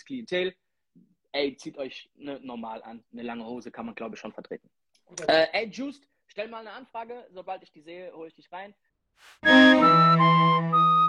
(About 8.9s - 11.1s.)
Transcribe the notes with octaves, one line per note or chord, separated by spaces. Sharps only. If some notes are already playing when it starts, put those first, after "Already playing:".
C4 D#4 G#6
E3 E6
C6
D#6